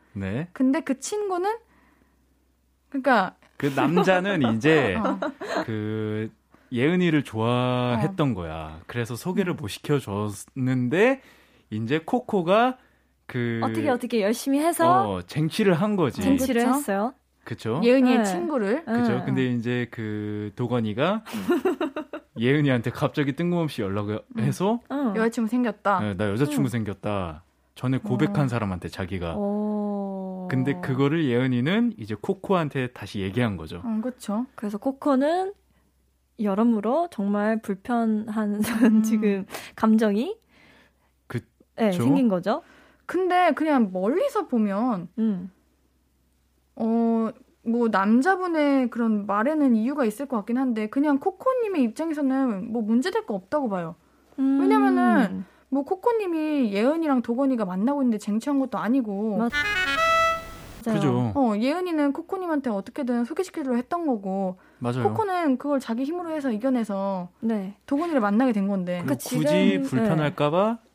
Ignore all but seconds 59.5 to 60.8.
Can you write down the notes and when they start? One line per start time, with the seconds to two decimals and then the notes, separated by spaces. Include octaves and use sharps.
59.53 D4
59.64 G#4
59.75 F#4
59.86 C#4
59.97 E5